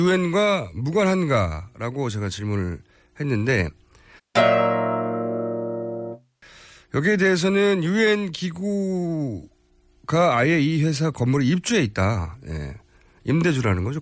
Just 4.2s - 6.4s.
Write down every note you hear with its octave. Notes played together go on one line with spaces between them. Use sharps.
A#2 F#3 D#4 E5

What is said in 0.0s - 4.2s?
유엔과 무관한가라고 제가 질문을 했는데